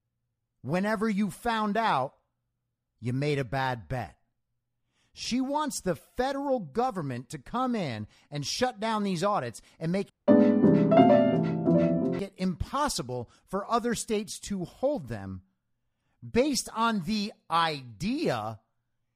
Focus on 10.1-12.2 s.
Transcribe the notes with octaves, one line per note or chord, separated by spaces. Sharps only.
A2 G#3 B3 D4 D5
C2 C3 E3 G#3 D4
E5
B2 A3 C4 F5
D5
E5
C3 E3 A3
F2 E3 B3 E4 E5
D5
E5
C3 F3